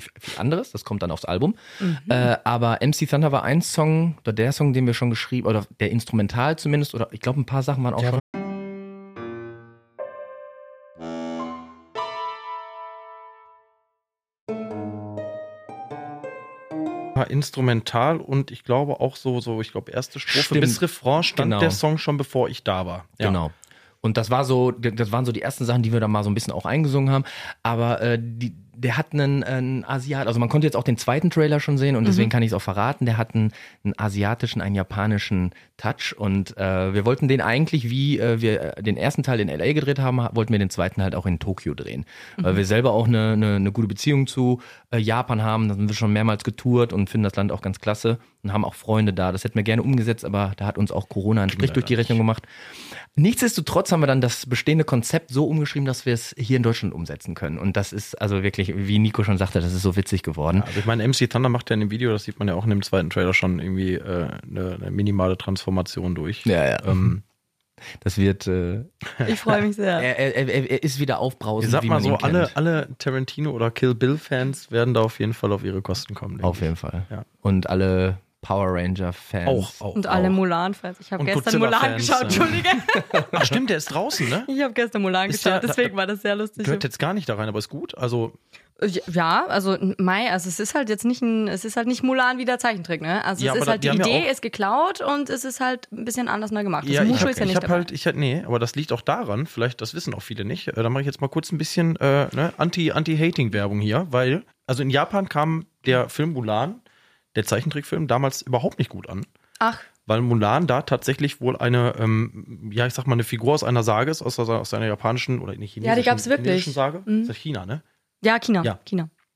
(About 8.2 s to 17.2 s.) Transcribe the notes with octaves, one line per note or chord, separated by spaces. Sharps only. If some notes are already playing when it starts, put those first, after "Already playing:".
G3
A#2
C5 D5
E2
C6
A4 E5 A#5 B5 D6
A3
G#2
D#5
G5
D3
C5
D#3
F4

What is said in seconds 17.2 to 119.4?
war instrumental und ich glaube auch so, so, ich glaube, erste Strophe Stimmt. bis Refrain stand Genau. der Song schon bevor ich da war. Ja. Genau. Und das war so, das waren so die ersten Sachen, die wir dann mal so ein bisschen auch eingesungen haben. Aber äh, die, der hat einen, einen Asiat, also man konnte jetzt auch den zweiten Trailer schon sehen und deswegen kann ich es auch verraten. Der hat einen, einen asiatischen, einen japanischen Touch und äh, wir wollten den eigentlich, wie äh, wir äh, den ersten Teil in LA gedreht haben, wollten wir den zweiten halt auch in Tokio drehen, weil wir selber auch eine, eine, eine gute Beziehung zu äh, Japan haben. Da sind wir schon mehrmals getourt und finden das Land auch ganz klasse und haben auch Freunde da. Das hätten wir gerne umgesetzt, aber da hat uns auch Corona einen Strich durch die Rechnung gemacht. Nichtsdestotrotz haben wir dann das bestehende Konzept so umgeschrieben, dass wir es hier in Deutschland umsetzen können. Und das ist also wirklich, wie Nico schon sagte, das ist so witzig geworden. Also ich meine, MC Thunder macht ja in dem Video, das sieht man ja auch in dem zweiten Trailer schon irgendwie äh, eine, eine minimale Transformation durch. Ja, ja. Ähm, Das wird, äh, Ich freue mich sehr. er, er, er, er ist wieder ich aufbrausend, sag wie mal man so, kennt. alle, alle Tarantino oder Kill Bill Fans werden da auf jeden Fall auf ihre Kosten kommen. Auf ich. jeden Fall. Ja. Und alle Power Ranger Fans. Auch, auch. Und alle. Mulan-Fans. Ich habe gestern Mulan Godzilla-Fans, geschaut, ja. Entschuldige. Ach stimmt, der ist draußen, ne? Ich habe gestern Mulan Ist geschaut, der- deswegen war das sehr lustig. Gehört jetzt gar nicht da rein, aber ist gut. Also Ja, also Mai, also es ist halt jetzt nicht ein, es ist halt nicht Mulan wie der Zeichentrick, ne? Also Ja, es ist halt die die haben ja Idee ist geklaut und es ist halt ein bisschen anders mal gemacht. Das ja, ich Mushu hab, ist ja ich nicht hab dabei. halt, ich hab, nee, aber das liegt auch daran, vielleicht, das wissen auch viele nicht, äh, da mache ich jetzt mal kurz ein bisschen äh, ne, Anti- Anti-Hating-Werbung hier, weil, also in Japan kam der Film Mulan, der Zeichentrickfilm, damals überhaupt nicht gut an. Ach, weil Mulan da tatsächlich wohl eine, ähm, ja, ich sag mal, eine Figur aus einer Sage ist, aus, aus einer japanischen oder nicht chinesischen, Ja, die gab's wirklich. chinesischen Sage. Mhm. Das ist China, ne? Ja, China, Ja. China.